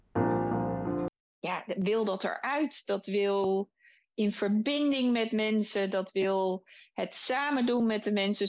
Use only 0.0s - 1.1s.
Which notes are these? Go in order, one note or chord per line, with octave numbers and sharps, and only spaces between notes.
C2 A#2 F3 D4
C2 A#2 F3
D3 F3